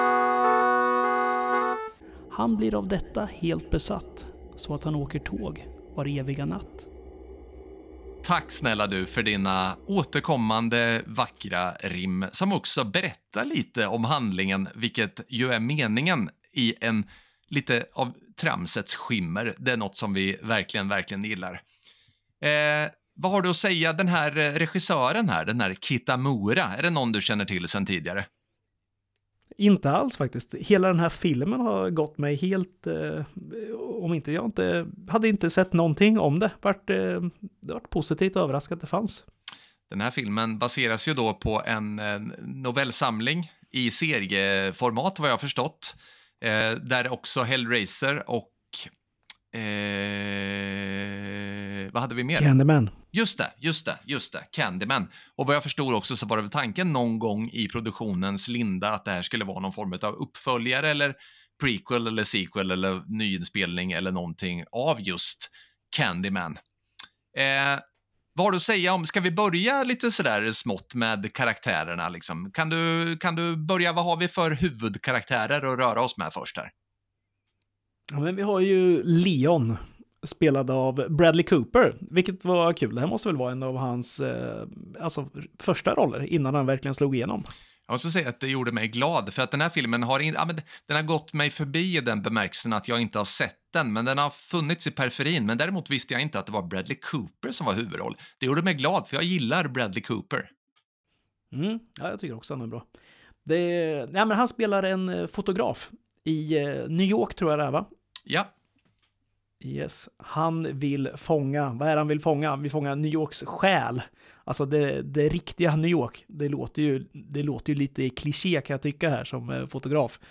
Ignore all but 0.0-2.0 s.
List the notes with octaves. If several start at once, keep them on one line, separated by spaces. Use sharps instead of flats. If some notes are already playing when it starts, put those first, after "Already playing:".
Already playing: B3 F#4 G#4
A4
G#4
G#4
A4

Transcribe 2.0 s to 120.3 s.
Han blir av detta helt besatt, så att han åker tåg var eviga natt. Tack snälla du för dina återkommande vackra rim som också berättar lite om handlingen, vilket ju är meningen i en lite av tramsets skimmer. Det är något som vi verkligen, verkligen gillar. Eh, vad har du att säga, den här eh, regissören här, den här Kitamura, är det någon du känner till sedan tidigare? Inte alls faktiskt. Hela den här filmen har gått mig helt... Eh, om inte jag inte... Hade inte sett någonting om det. Vart, eh, det varit positivt överraskad att det fanns. Den här filmen baseras ju då på en novellsamling i serieformat vad jag förstått. Eh, där också Hellraiser och... Eh, vad hade vi mer? Candyman. Just det, just det, just det. Candyman. Och vad jag förstår också så var det väl tanken någon gång i produktionens linda att det här skulle vara någon form av uppföljare eller prequel eller sequel eller nyinspelning eller någonting av just Candyman. Eh, vad har du att säga om, ska vi börja lite sådär smått med karaktärerna liksom? Kan du, kan du börja, vad har vi för huvudkaraktärer att röra oss med först här? Ja, men vi har ju Leon, spelad av Bradley Cooper, vilket var kul. Det här måste väl vara en av hans eh, alltså, första roller innan han verkligen slog igenom. Jag måste säga att det gjorde mig glad, för att den här filmen har, in, ja, men den har gått mig förbi i den bemärkelsen att jag inte har sett den, men den har funnits i periferin. Men däremot visste jag inte att det var Bradley Cooper som var huvudroll. Det gjorde mig glad, för jag gillar Bradley Cooper. Mm, ja, jag tycker också han är bra. Det, ja, men han spelar en eh, fotograf i eh, New York, tror jag det är, va? Ja, Yes, han vill fånga, vad är det han vill fånga? Han vill fånga New Yorks själ. Alltså det, det riktiga New York. Det låter, ju, det låter ju lite kliché kan jag tycka här som eh, fotograf.